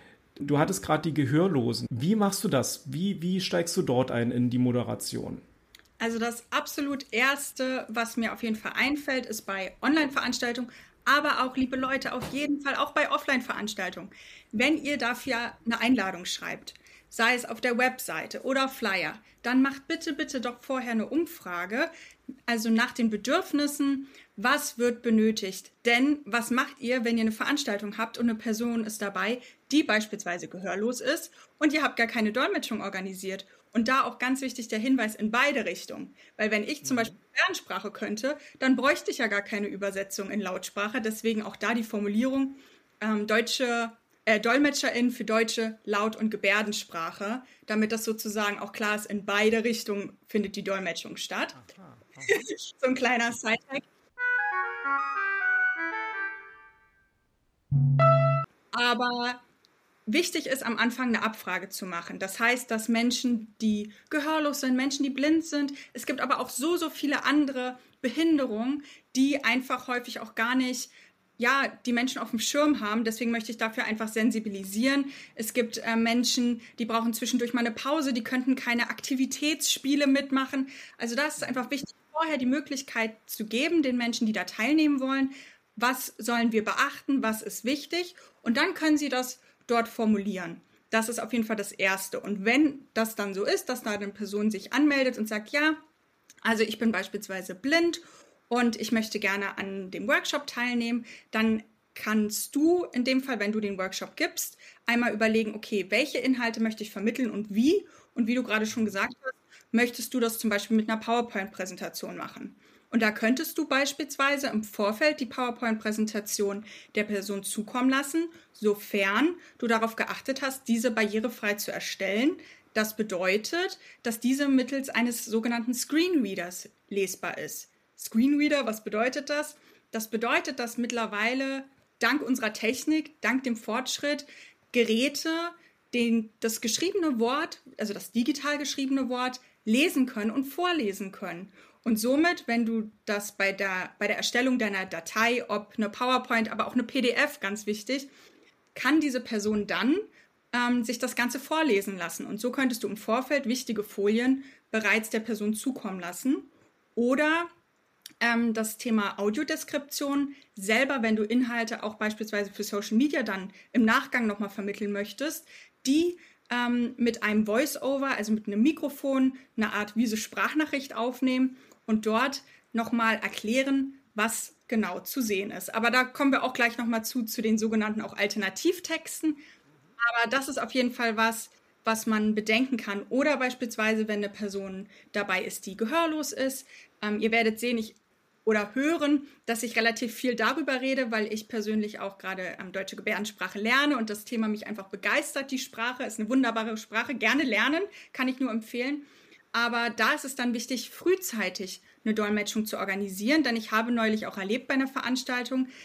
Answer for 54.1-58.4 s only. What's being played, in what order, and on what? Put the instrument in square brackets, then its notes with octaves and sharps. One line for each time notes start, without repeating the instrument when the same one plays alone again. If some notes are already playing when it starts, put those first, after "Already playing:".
[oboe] B4
G#5
F#4
A#4
C#4
D#6
G4
F#5
F#5
E4
A4
G4
[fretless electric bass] C#3 B3
[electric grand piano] E5 E6